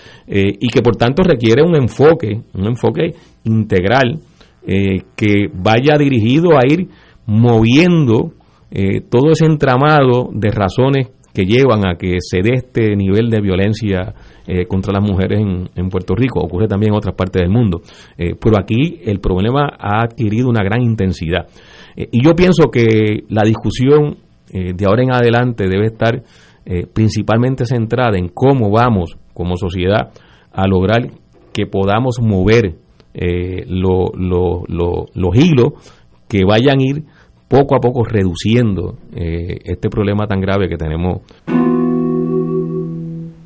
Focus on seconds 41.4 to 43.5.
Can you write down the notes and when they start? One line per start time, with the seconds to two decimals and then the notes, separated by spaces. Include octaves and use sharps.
41.48 E3 B3 F4 F#4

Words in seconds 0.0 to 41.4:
eh, y que por tanto requiere un enfoque, un enfoque integral eh, que vaya dirigido a ir moviendo eh, todo ese entramado de razones que llevan a que se dé este nivel de violencia contra las mujeres en, Puerto Rico. Ocurre también en otras partes del mundo. pero aquí el problema ha adquirido una gran intensidad. Eh, y yo pienso que la discusión eh, de ahora en adelante debe estar eh, principalmente centrada en cómo vamos como sociedad a lograr que podamos mover los hilos que vayan a ir poco a poco reduciendo este problema tan grave que tenemos